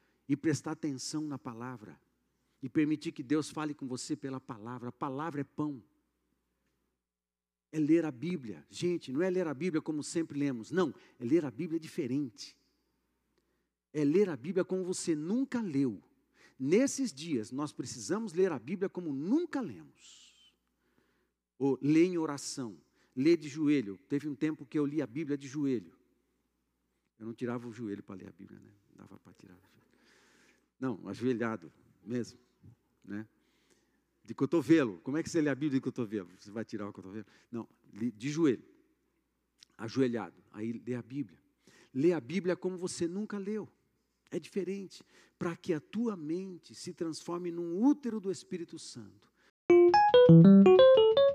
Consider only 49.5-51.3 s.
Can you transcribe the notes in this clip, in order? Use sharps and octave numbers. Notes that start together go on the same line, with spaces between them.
F4
G#5
B4
E3
G3
F#4
C5
A4
C#5